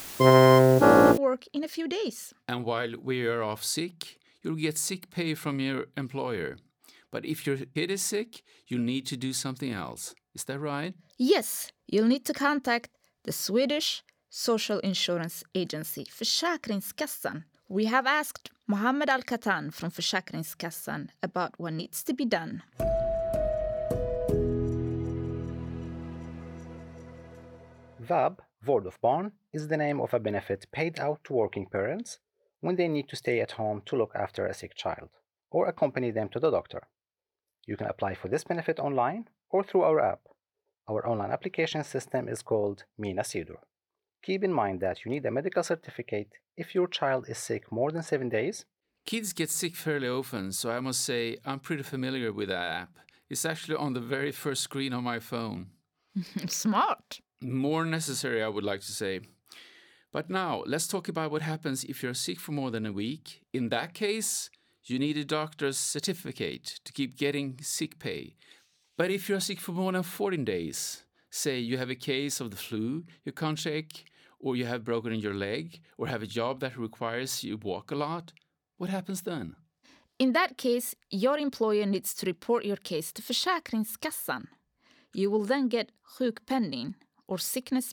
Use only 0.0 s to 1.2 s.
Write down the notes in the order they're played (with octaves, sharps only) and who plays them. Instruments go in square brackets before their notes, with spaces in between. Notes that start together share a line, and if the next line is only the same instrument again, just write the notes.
[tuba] C3 [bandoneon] C6
[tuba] A#1 [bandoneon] G#2 C#4 D4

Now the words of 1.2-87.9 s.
work in a few days. And while we are off sick, you'll get sick pay from your employer. But if your kid is sick, you'll need to do something else. Is that right? Yes, you'll need to contact the Swedish Social Insurance Agency, Försäkringskassan. We have asked Mohammed Al Katan from Försäkringskassan about what needs to be done. VAB, Vård av Barn, is the name of a benefit paid out to working parents when they need to stay at home to look after a sick child or accompany them to the doctor. You can apply for this benefit online or through our app. Our online application system is called Mina Sidor. Keep in mind that you need a medical certificate if your child is sick more than seven days. Kids get sick fairly often, so I must say I'm pretty familiar with that app. It's actually on the very first screen on my phone. Smart. More necessary, I would like to say. But now, let's talk about what happens if you're sick for more than a week. In that case, you need a doctor's certificate to keep getting sick pay. But if you're sick for more than 14 days, say you have a case of the flu you can't shake, or you have broken in your leg, or have a job that requires you walk a lot, what happens then? In that case, your employer needs to report your case to Försäkringskassan. You will then get sjukpenning or sickness